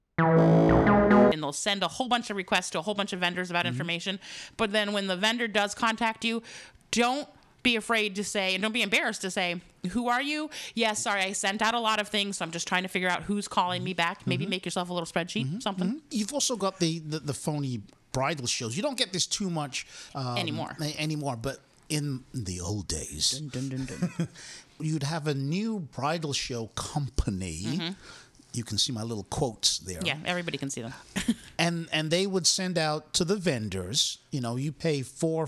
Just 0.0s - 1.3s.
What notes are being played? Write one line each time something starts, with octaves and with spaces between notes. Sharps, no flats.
E3
A1
B1
G#3
B2 G#3